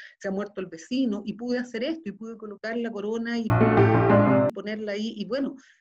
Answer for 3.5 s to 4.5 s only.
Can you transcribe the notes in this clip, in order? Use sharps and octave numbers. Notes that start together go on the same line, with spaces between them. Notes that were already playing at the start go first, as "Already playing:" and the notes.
Already playing: A#1 F#4
A3
A2 G4
A#1
G#3 D4
C3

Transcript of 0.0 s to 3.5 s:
se ha muerto el vecino y pude hacer esto y pude colocar la corona y